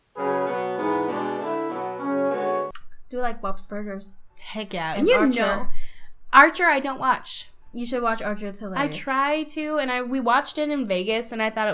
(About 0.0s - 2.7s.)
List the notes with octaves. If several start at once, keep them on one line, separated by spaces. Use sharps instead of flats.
C#3 F#3 C#4 G#4 B4
B2 F#3 B3
G#2 E3 B3
B2 G#3 D4
D3 A3 E4
B2 F#3 B3
C#3 F#3 C#4
D3 G#3 B3 F#4 C#5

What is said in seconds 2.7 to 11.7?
Do you like Bob's Burgers? Heck yeah. And And you Archer. know Archer I don't watch. You should watch Archer. It's I try to and I we watched it in Vegas and I thought it